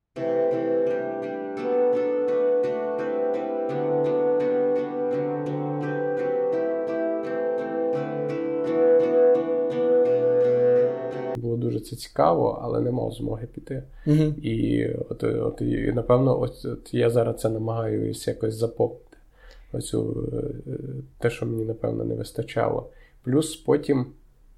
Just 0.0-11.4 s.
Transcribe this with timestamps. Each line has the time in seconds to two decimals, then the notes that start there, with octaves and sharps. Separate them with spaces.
0.16 C3 E3 A3
0.51 C3 E3 A3
0.87 G3 D4 G4
1.22 G3 D4 G4
1.57 F#3 B3 D4 A4
1.92 F#3 B3 D4 A4
2.28 A3 D4 F#4 B4
2.63 A3 D4 F#4 B4
2.98 G3 C4 E4 B4
3.34 G3 C4 E4 B4
3.69 D3 F#3 B3 D4
4.04 D3 F#3 B3 D4
4.40 G3 B3 D4 F#4
4.75 G3 B3 D4 F#4
5.11 D3 F#3 C4
5.46 D3 F#3 C4
5.81 F#3 C4 G4 B4
6.17 F#3 C4 G4 B4
6.52 A3 E4 G4
6.87 A3 E4 G4
7.23 E3 A3 C4
7.58 E3 A3 C4
7.93 D3 A3 E4 B4
8.29 D3 A3 E4 B4
8.64 E3 B3 D4 F#4
8.99 E3 B3 D4 F#4
9.34 E3 B3 D4
9.70 E3 B3 D4
10.05 B2 A3 D4
10.40 B2 A3 D4
10.76 C3 F#3 A3
11.11 C3 F#3 A3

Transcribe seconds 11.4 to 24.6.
було дуже це цікаво, але не мав змоги піти. Uh-huh. І от, от, і, напевно, от, от я зараз це намагаюся якось заповнити. Оцю, е, те, що мені, напевно, не вистачало. Плюс потім